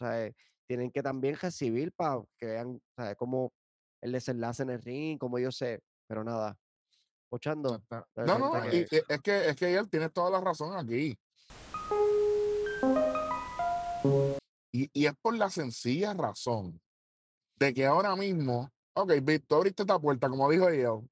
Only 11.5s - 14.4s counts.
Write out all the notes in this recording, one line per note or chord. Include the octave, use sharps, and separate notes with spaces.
D#6
G#4
G6
C4
D#5
D#6
B5
F5
C#3